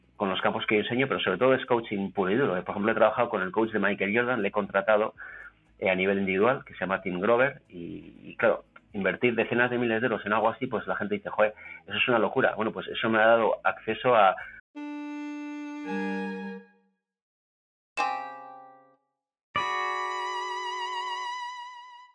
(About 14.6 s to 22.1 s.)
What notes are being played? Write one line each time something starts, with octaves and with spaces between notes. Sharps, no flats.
D4
G3 A#4 G#5
C#3 C4 G4 G#5 E7
F#4 G#4 D5 B5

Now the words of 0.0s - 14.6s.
con los campos que yo enseño, pero sobre todo es coaching puro y duro. Por ejemplo, he trabajado con el coach de Michael Jordan, le he contratado eh, a nivel individual, que se llama Tim Grover, y, claro, invertir decenas de miles de euros en algo así, pues la gente dice, joder, eso es una locura. Bueno, pues eso me ha dado acceso a,